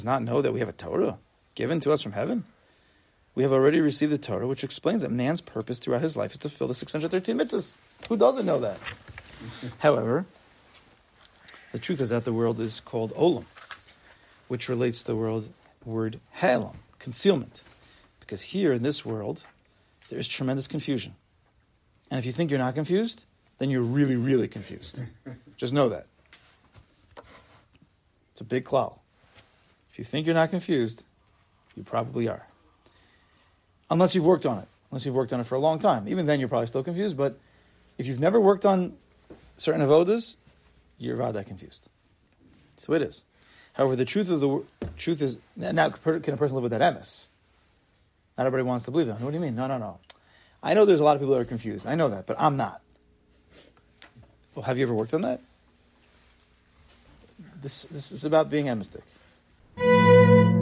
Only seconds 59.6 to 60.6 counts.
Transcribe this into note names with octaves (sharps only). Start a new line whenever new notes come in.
A2 F3 B4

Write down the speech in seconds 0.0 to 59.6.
not know that we have a Torah given to us from heaven? We have already received the Torah, which explains that man's purpose throughout his life is to fill the 613 mitzvahs. Who doesn't know that? However, the truth is that the world is called Olam, which relates to the world word Halam, concealment. Because here in this world, there is tremendous confusion. And if you think you're not confused, then you're really, really confused. Just know that. It's a big cloud. If you think you're not confused, you probably are. Unless you've worked on it. Unless you've worked on it for a long time. Even then, you're probably still confused. But if you've never worked on certain avodas, you're about that confused. So it is. However, the truth of the truth is now can a person live with that emes? Not everybody wants to believe that. What do you mean? No, no, no. I know there's a lot of people that are confused. I know that, but I'm not. Well, have you ever worked on that? This this is about being emistic.